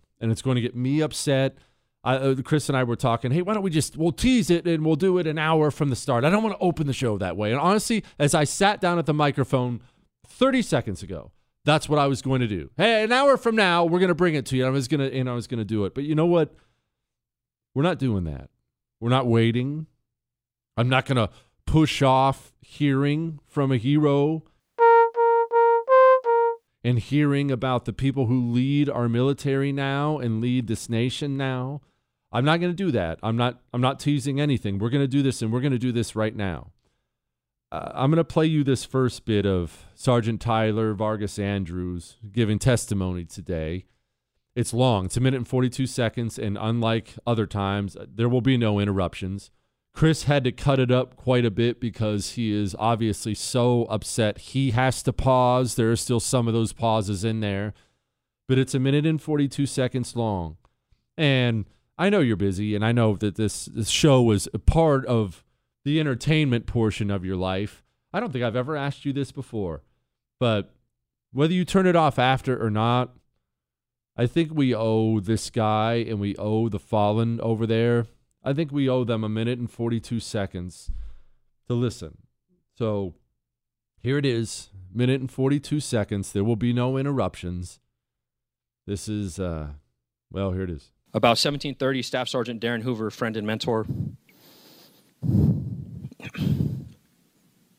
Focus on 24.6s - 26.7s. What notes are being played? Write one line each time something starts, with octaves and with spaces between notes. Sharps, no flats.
A#4
A#4
A#4
C5
A#4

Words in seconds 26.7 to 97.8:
and hearing about the people who lead our military now and lead this nation now. I'm not going to do that. I'm not I'm not teasing anything. We're going to do this and we're going to do this right now. Uh, I'm going to play you this first bit of Sergeant Tyler Vargas Andrews giving testimony today. It's long. It's a minute and 42 seconds and unlike other times, there will be no interruptions. Chris had to cut it up quite a bit because he is obviously so upset. He has to pause. There are still some of those pauses in there, but it's a minute and 42 seconds long. And I know you're busy, and I know that this, this show was a part of the entertainment portion of your life. I don't think I've ever asked you this before, but whether you turn it off after or not, I think we owe this guy and we owe the fallen over there I think we owe them a minute and 42 seconds to listen. So here it is, minute and 42 seconds. There will be no interruptions. This is, uh, well, here it is. About 1730, Staff Sergeant Darin Hoover, friend and mentor.